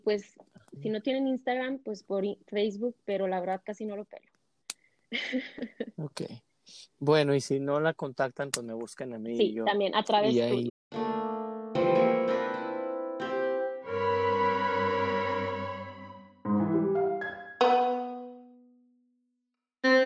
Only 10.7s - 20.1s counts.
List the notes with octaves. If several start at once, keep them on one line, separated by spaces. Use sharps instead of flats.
A3 A#3 D4
E3 F3 G3 C4
G#3 A#3 E4 C#5
C4 D4 A#4 B4
E4
C4 G4
G2 C4 A#4 B4 C#5 B5
G#2
E3
G3
F5
G#6
B3
C4